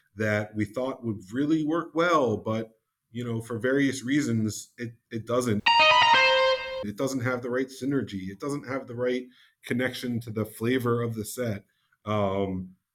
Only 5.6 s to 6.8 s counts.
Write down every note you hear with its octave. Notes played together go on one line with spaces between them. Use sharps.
A#5
D#5
B5
A#5
C5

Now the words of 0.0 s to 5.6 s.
that we thought would really work well but you know, for various reasons, it, it doesn't.